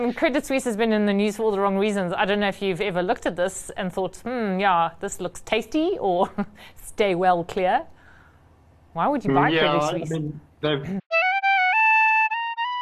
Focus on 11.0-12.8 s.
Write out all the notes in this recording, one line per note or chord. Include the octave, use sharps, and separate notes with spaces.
E5
F#5
G5
G5
F#5
A5
A5
A#5
A#5
B5